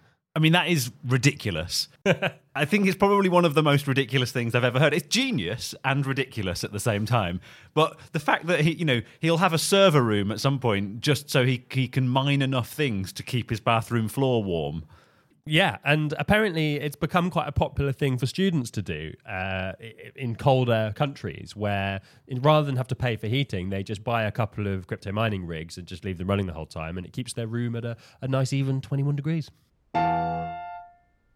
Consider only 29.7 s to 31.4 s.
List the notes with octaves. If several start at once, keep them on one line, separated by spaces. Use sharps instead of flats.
E2 E3 F5 A5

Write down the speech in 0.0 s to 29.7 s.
I mean, that is ridiculous. I think it's probably one of the most ridiculous things I've ever heard. It's genius and ridiculous at the same time. But the fact that he, you know, he'll have a server room at some point just so he he can mine enough things to keep his bathroom floor warm. Yeah, and apparently it's become quite a popular thing for students to do uh, in colder countries where in, rather than have to pay for heating, they just buy a couple of crypto mining rigs and just leave them running the whole time, and it keeps their room at a, a nice even 21 degrees.